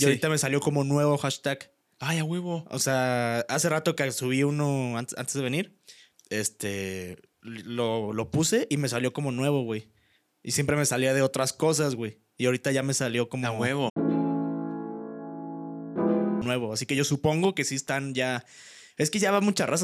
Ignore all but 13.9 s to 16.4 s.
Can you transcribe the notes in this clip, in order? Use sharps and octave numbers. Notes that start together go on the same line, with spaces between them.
E3 A3 C#4 F4
F3 G#3 B3 E4 G4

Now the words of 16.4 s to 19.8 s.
nuevo. Así que yo supongo que sí están ya... Es que ya va mucha raza.